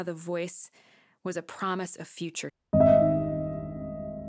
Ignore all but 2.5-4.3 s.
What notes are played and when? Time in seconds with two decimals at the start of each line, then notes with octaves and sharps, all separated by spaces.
2.73 G#1 D#5
2.80 E5
2.87 D#5
3.01 D#3